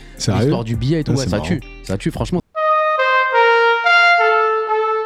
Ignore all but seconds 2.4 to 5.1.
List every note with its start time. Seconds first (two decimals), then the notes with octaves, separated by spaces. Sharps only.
2.57 D#5
2.98 C5
3.34 A#4
3.85 F5
4.20 A4
4.68 A4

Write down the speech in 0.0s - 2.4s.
l'histoire du billet et tout. Ah, Ouais, ça marrant. tue. Ça tue, franchement.